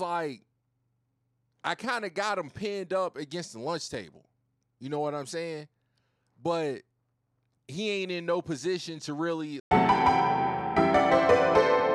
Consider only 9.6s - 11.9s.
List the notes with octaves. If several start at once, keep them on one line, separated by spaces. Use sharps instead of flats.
E2 C3 F#3 A3 F#5 A5
G5 B5
G5 B5
F#2 E3 G3 E5 G5
D5 F#5
C5 E5
B4 D5
A4 C5